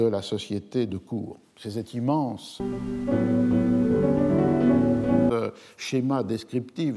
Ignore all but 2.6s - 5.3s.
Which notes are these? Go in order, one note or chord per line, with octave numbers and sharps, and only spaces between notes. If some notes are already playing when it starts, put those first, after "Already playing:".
Already playing: B2 G3 G4
B2 G3
C#4
A2 F#3 B3
A2 F#3 B3
A3
E2 D3 G3 B3
C#4
D4
E2 D3 G3 E4
F#4
E4
B3
A2 E3 G3 C#4
B3
A2 E3 G3 C#4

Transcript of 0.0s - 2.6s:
la société de cour. C'est cet immense